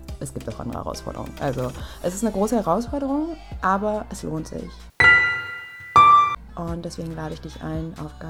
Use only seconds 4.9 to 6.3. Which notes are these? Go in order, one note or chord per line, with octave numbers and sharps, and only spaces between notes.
F6 B6
D6